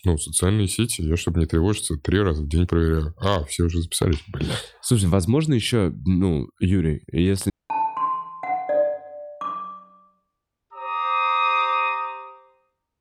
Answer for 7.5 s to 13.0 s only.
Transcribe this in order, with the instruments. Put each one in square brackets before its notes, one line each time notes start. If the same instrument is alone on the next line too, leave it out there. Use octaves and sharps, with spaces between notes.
[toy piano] A5
C6
F#5
D5
D6
[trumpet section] G4 C5 A#5 D6 D#6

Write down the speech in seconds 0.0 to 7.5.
ну, социальные сети, я, чтобы не тревожиться, три раза в день проверяю. А, все уже записались, бля. Слушай, возможно еще, ну, Юрий, если